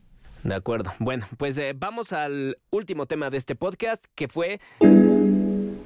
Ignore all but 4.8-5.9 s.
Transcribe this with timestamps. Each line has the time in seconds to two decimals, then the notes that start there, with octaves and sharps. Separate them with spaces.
4.81 G3 B3 D4 E4 G#4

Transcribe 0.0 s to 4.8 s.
De acuerdo. Bueno, pues eh, vamos al último tema de este podcast, que fue,